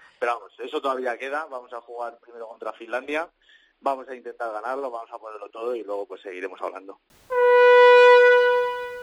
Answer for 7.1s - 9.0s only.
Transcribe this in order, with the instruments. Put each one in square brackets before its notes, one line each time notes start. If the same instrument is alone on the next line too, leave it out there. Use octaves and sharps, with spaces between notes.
[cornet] B4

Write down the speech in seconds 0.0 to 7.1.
Pero vamos, eso todavía queda. Vamos a jugar primero contra Finlandia vamos a intentar ganarlo, vamos a ponerlo todo y luego pues seguiremos hablando.